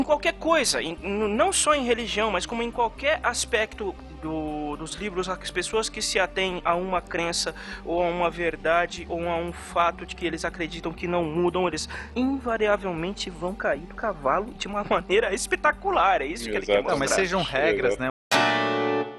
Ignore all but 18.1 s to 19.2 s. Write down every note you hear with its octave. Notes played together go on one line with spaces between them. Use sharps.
A#2 F#3 A3 D4